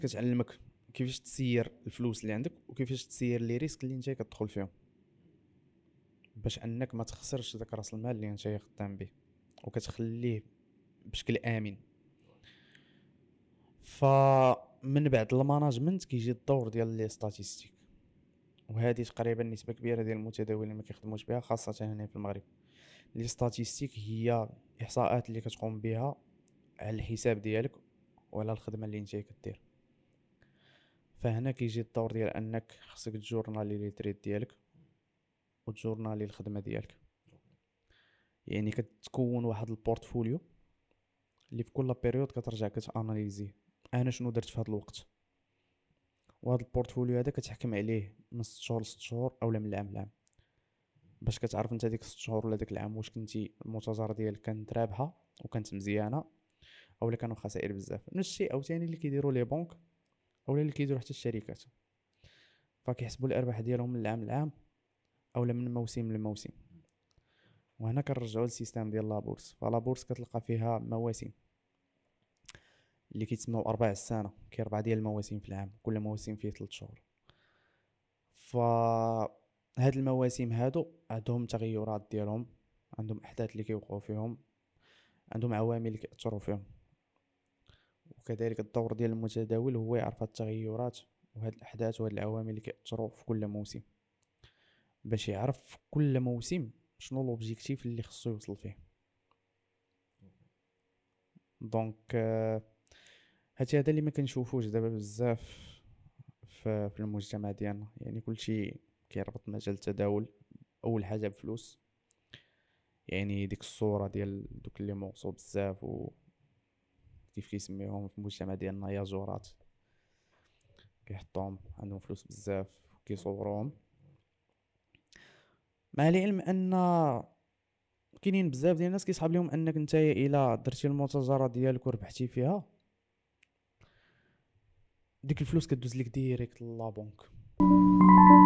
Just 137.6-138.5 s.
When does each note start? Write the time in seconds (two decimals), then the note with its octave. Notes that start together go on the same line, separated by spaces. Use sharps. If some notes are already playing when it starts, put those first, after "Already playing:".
Already playing: F#3 D4 B5
137.70 D4
138.00 F#3 C6
138.09 B5
138.18 A5
138.27 D4 B5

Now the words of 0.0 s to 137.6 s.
كتعلمك كيفاش تسير الفلوس اللي عندك وكيفاش تسير les risques اللي انت كتدخل فيهم. باش أنك ما تخسرش داك رأس المال اللي انت خدام به وكتخليه بشكل آمن. فمن بعد ال management كيجي الدور ديال les statistiques وهذه تقريبا نسبة كبيرة ديال المتداولين ما كيخدموش بها خاصة هنا في المغرب. les statistiques هي إحصاءات اللي كتقوم بها على الحساب ديالك وعلى الخدمة اللي أنت كدير. فهنا كيجي الدور ديال أنك خصك ت journaler les trades ديالك وت journaler الخدمة ديالك. يعني كتكون واحد ال portfolio اللي في كل période كترجع كت analyser. أنا شنو درت في هذا الوقت؟ وهذا ال portfolio هذا كتحكم عليه من 6 شهور ل 6 شهور اولا من العام لعام. باش كتعرف أنت ديك 6 شهور ولا داك العام واش كنتي المتجر ديالك كانت رابحه وكانت مزيانة اولا كانوا خسائر بزاف. نفس الشيء عاوتاني اللي كيديروا les banques اولا اللي كيديروا حتى الشركات. فكيحسبوا الأرباح ديالهم من العام لعام اولا من موسم لموسم. وهنا كنرجعو لل système ديال la bourse. ف la bourse كتلقى فيها مواسم اللي كيتسموا ارباع السنة كاين اربعه ديال المواسم في العام كل موسم فيه ثلاث شهور. ف هاد المواسم هادو عندهم تغيرات ديالهم عندهم أحداث اللي كيوقعوا فيهم عندهم عوامل اللي كيأثروا فيهم. وكذلك الدور ديال المتداول هو يعرف هاد التغيرات وهاد الأحداث وهاد العوامل اللي كيأثروا في كل موسم. باش يعرف كل موسم شنو l'objectif اللي خصو يوصل فيه؟ donc هادشي هذا اللي ما كنشوفوش دابا بزاف في, في المجتمع ديالنا. يعني كلشي كيربط مجال التداول أول حاجة بفلوس. يعني ديك الصورة ديال دوك اللي موصو بزاف و كيف كيسميوهم في المجتمع ديالنا ياجورات. كيحطوهم عندهم فلوس بزاف كيصوروهم. مع العلم أن كاينين بزاف ديال الناس كيصحاب لهم أنك نتايا إلا درتي المتجره ديالك وربحتي فيها ديك الفلوس كدوز لك direct la banque